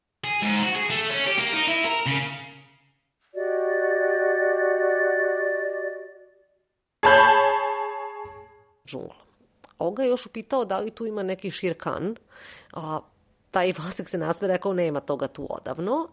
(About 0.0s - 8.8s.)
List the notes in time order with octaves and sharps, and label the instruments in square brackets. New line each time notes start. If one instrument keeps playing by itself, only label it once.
[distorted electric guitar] G#4
G#2
F#4
G#4
A3
C#4
G4
A#3
D#4
E4
A#4
C#3
[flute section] F#4 G4 D5 D#5
[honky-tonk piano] G#4 C#5 A5 B5 G6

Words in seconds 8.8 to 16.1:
džunglom. On ga je još upitao da li tu ima neki širkan, a taj vlasnik se nasme rekao nema toga tu odavno,